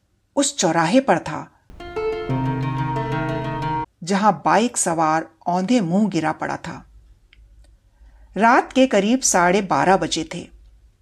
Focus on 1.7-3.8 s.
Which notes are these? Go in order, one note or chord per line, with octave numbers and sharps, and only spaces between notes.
F4
A4
F4
C3 D#3
D#3
D#3
D#3
A3
D#3
A3
D#3
D#3